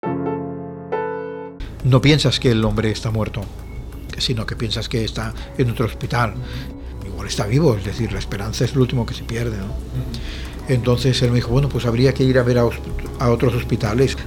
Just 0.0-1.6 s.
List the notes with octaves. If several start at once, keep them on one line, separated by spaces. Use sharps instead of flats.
F#2 C#3 F3 A3 A4
A4
A4 B4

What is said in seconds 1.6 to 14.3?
no piensas que el hombre está muerto, sino que piensas que está en otro hospital. Está vivo, es decir, la esperanza es lo último que se pierde, ¿no? Entonces él me dijo, bueno, pues habría que ir a ver a, otros hospitales.